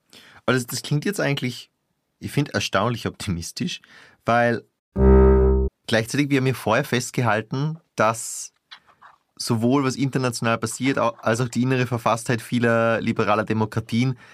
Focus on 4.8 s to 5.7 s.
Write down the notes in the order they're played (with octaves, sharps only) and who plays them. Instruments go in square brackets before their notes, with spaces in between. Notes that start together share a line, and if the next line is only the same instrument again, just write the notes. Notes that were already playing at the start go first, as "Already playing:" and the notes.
[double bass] C2